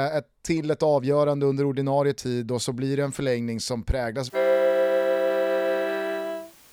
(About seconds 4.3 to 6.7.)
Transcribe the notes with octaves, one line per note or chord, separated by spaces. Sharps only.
G3 E4 C5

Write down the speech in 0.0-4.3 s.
ett till ett avgörande under ordinarie tid och så blir det en förlängning som präglas